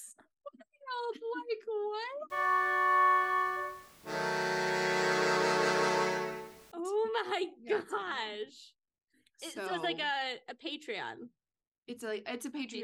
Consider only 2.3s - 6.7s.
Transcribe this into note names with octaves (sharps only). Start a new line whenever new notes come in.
F#4 D5 C#6
D#3 F#3 A3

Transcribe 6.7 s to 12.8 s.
Oh my Yeah, it's gosh. It, so it's like a, a Patreon. It's a it's a Patreon.